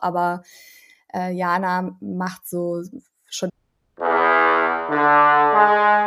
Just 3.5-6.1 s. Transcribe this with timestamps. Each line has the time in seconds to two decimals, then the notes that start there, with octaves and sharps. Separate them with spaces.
4.00 E2
4.90 D3
5.53 G#3